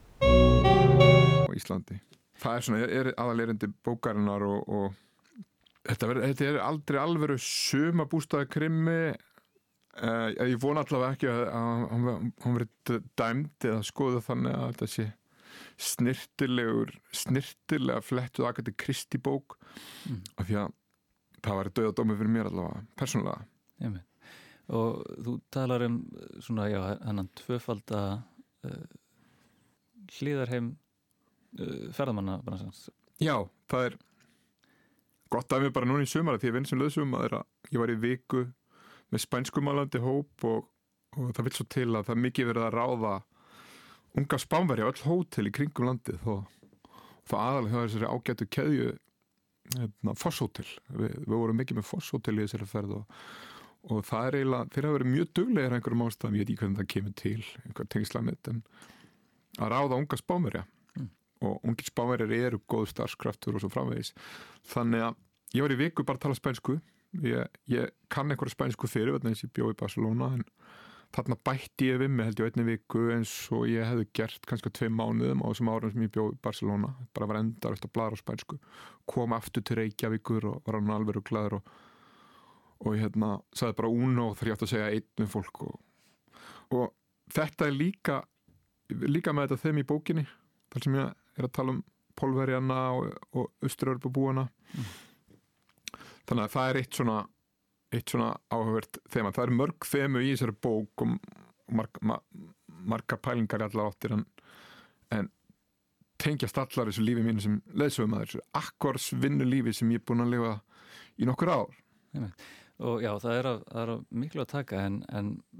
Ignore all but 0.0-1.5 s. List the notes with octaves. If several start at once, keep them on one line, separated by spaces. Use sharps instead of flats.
B1 C#5
D#2 C3 F#3 G4
C#5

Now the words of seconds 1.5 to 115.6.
Íslandi það er svona, er aðalerindi bókarinnar og, og þetta, ver, þetta er aldrei alveru suma bústaði krimmi uh, ég vona allavega ekki að hann verið dæmd eða skoða þannig að þetta sé snirtilegur snirtilega flettuð til Kristi bók mm. af því að það var döðadómi fyrir mér allavega, persónulega Jæmi. og þú talar um svona, já, hennan tvöfalda uh, hlýðarheim uh, ferðamanna bransans. Já, það er gott af mig bara núna í sumara því að vinn sem löðsum að ég var í viku með spænskumálandi hóp og og það vil svo til að það er mikið verið að ráða unga spánveri á öll hótel í kringum landið og það aðalega hjá þessari ágætu keðju hérna, fosshótel við, við vorum mikið með fosshótel í þessari ferð og, og það er eiginlega þeir hafa verið mjög duglegir einhverjum ástæðum ég veit ekki hvernig það kemur til, einhver tengslamit en að ráða unga spánverja. Mm. og ungi spánverjar eru góð starfskraftur og svo framvegis. Þannig að ég var í viku bara að tala spænsku. Ég, ég kann einhverja spænsku fyrir þess að ég bjó í Barcelona en þarna bætti ég við mig held ég einni viku eins og ég hefði gert kannski tvei mánuðum á þessum árum sem ég bjó í Barcelona. Bara var endar eftir að blara á spænsku. Kom aftur til Reykjavíkur og var alveg og glæður og, og ég hérna sagði bara uno þegar ég átti að segja einn um fólk og, og þetta er líka líka með þetta þeim í bókinni þar sem ég er að tala um pólverjana og, og austurörbubúana þannig að það er eitt svona eitt svona áhugavert þema. Það er mörg þemu í þessari bók og marg, ma, margar pælingar allar áttir en, en tengjast allar þessu lífi mínu sem leðsögum að þessu akkors vinnu lífi sem ég er búin að lifa í nokkur ár og já, það er, að, það er að miklu að taka en, en